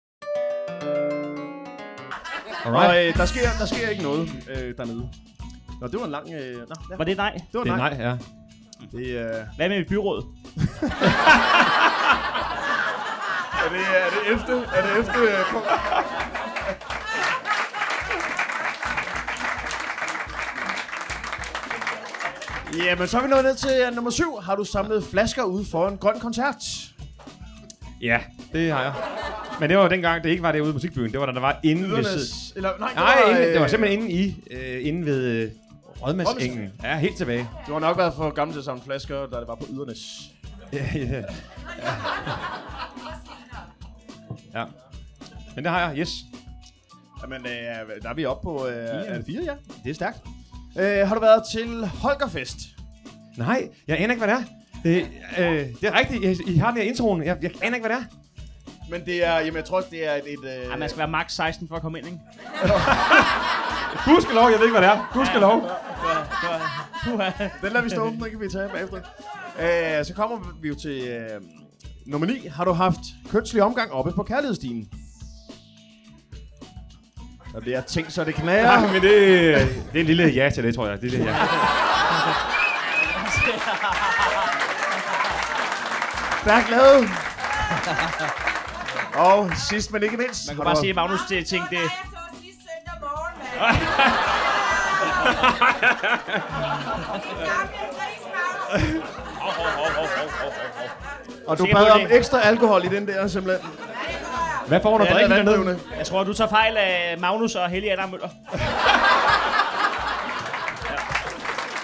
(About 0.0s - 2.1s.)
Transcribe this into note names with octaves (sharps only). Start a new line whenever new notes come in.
D5
B3
G4
F3
D3
F5
C5
F5
C#4
B3
G#3
C3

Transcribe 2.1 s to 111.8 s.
Alright. Og øh, der, sker, der sker ikke noget øh, dernede. Nå, det var en lang... Øh, nå, ja. Var det nej? Det var Det er nej. nej, ja. Det, øh, Hvad med mit byråd? er det, er det efter, er det efter øh, Jamen, så er vi nået ned til øh, nummer syv. Har du samlet flasker ude for en grøn koncert? Ja, det har jeg. Men det var jo dengang, det ikke var derude i musikbyen. Det var da der var inde ved. Ydernes, eller, nej, det Nej, var, inde, det var øh, simpelthen inde i, øh, inde ved øh, Rådmandsengen. Ja, helt tilbage. Du har nok været for gammel til at samle flasker, da det var på Ydernes. Ja, ja. ja. Men det har jeg, yes. Jamen, øh, der er vi oppe på... Øh, er det fire, ja? Det er stærkt. Øh, har du været til Holgerfest? Nej, jeg aner ikke, hvad det er. Det, øh, det er rigtigt, I, I har den her introen. Jeg, jeg aner ikke, hvad det er. Men det er, jamen jeg tror også, det er et... et øh, Ej, man skal være max 16 for at komme ind, ikke? Gudskelov, jeg ved ikke, hvad det er. Gudskelov. Den lader vi stå, den kan vi tage bagefter. Øh, så kommer vi jo til øh, nummer 9. Har du haft kønslig omgang oppe på kærlighedsstigen? Der bliver tænkt, så det knager. Ja, men det, det er en lille ja til det, tror jeg. Det er det, ja. Stærkt lavet. Og sidst, men ikke mindst. Man har kan bare sige, at Magnus til- tænkte, Nej, jeg så sidste søndag morgen, mand. Og du bad om det? ekstra alkohol i den der, simpelthen. Hvad får hun at Ja, drikke er dernede? jeg tror, du tager fejl af Magnus og Helge Adam Møller.